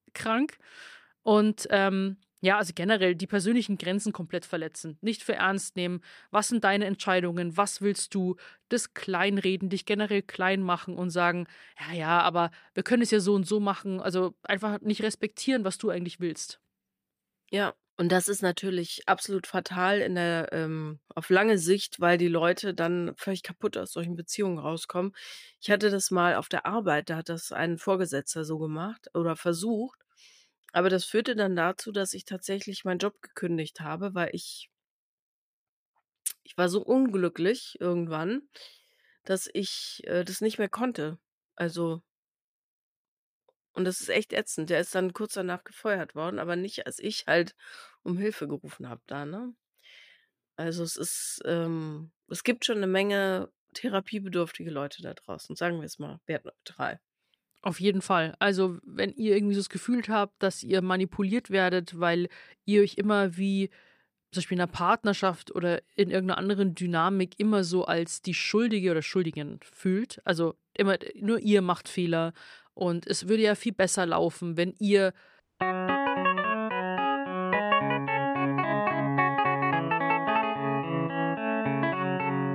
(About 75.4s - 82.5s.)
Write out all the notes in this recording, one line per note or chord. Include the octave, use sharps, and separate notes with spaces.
F#3 F#4
C#4 G#4
B4
F#3
C#5
D5
A3 C#5
F#3 B4
C#4 G#4
F#3
G#3 B4
C#5
C#3
B4
C#4 A4
C#3 F#4
F#4
G#3 E4
F#4
C#3 E4
C#4 F#4
G#4
C#3 F#4
F#4
E3 G#4
A4
C#4
A4
A3 G#4
A4
G#4
C#3
E3
C#4
A3
C#3
E4
F#3 F#4
C#3 A4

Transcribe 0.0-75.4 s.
krank. Und ähm, ja, also generell die persönlichen Grenzen komplett verletzen, nicht für ernst nehmen. Was sind deine Entscheidungen? Was willst du? Das Kleinreden, dich generell klein machen und sagen, ja, ja, aber wir können es ja so und so machen. Also einfach nicht respektieren, was du eigentlich willst. Ja. Und das ist natürlich absolut fatal in der ähm, auf lange Sicht, weil die Leute dann völlig kaputt aus solchen Beziehungen rauskommen. Ich hatte das mal auf der Arbeit, da hat das ein Vorgesetzter so gemacht oder versucht. Aber das führte dann dazu, dass ich tatsächlich meinen Job gekündigt habe, weil ich ich war so unglücklich irgendwann, dass ich äh, das nicht mehr konnte. Also und das ist echt ätzend. Der ist dann kurz danach gefeuert worden, aber nicht, als ich halt um Hilfe gerufen habe da, ne? Also es ist, ähm, es gibt schon eine Menge therapiebedürftige Leute da draußen, sagen wir es mal, wertneutral. Auf jeden Fall. Also, wenn ihr irgendwie so das Gefühl habt, dass ihr manipuliert werdet, weil ihr euch immer wie zum Beispiel in einer Partnerschaft oder in irgendeiner anderen Dynamik immer so als die Schuldige oder Schuldigen fühlt. Also immer nur ihr macht Fehler und es würde ja viel besser laufen, wenn ihr